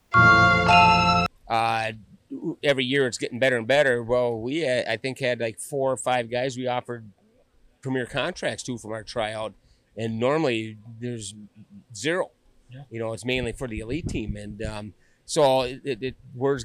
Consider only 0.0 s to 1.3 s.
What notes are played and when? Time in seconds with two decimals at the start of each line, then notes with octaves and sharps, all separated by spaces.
0.14 A1 F2 A#2 F5 C#6 F6
0.68 F5 A5 E6 D#7 F7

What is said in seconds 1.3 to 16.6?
Uh, every year it's getting better and better. Well, we uh, I think had like four or five guys we offered premier contracts to from our tryout, and normally there's zero. Yeah. You know, it's mainly for the elite team, and um, so it, it, it word's